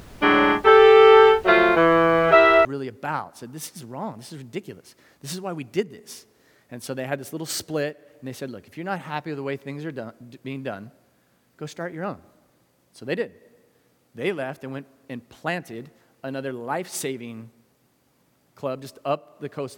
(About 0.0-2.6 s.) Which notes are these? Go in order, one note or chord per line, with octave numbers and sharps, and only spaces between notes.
A2 D3 F#3 G#3 D4
G4 A4
F3 F#3 A3 F4
E3
E4 G4 A#4 E5